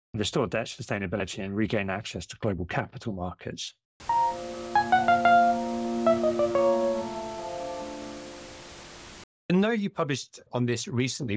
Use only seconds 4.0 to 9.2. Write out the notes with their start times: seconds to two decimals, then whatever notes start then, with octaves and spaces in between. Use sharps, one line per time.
4.09 F3 A#5
4.31 A#2
4.53 A#2
4.75 A#2 G#5
4.92 F#5
4.97 F3
5.08 F5
5.20 A#2
5.25 F5
5.41 A#3
5.63 A#2
5.84 A#2
6.06 A#2 E5
6.23 D#5
6.28 A#2
6.39 D5
6.50 A#3 C#5
6.72 A3
6.94 A3
7.16 A3
7.38 F3
7.59 D4
7.82 A3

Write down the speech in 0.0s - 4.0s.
restore debt sustainability and regain access to global capital markets.